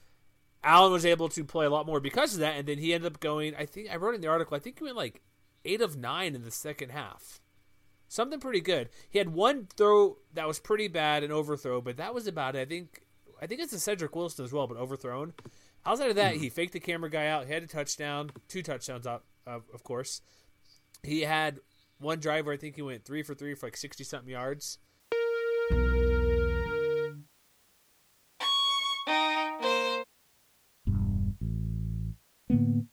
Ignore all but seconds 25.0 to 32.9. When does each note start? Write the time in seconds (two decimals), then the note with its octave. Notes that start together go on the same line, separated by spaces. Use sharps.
25.12 A#4
25.70 B1 E2
26.66 D3
28.40 C#6
29.06 D#4 G5
29.60 A#3 C5
30.87 E1 G2
31.41 A1
32.50 A2 D3 A#3 B3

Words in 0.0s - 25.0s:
Allen was able to play a lot more because of that, and then he ended up going. I think I wrote in the article. I think he went like eight of nine in the second half, something pretty good. He had one throw that was pretty bad, an overthrow, but that was about it. I think I think it's a Cedrick Wilson as well, but overthrown. Outside of that, he faked the camera guy out. He had a touchdown, two touchdowns out, uh, of course. He had one drive where I think he went three for three for like sixty something yards.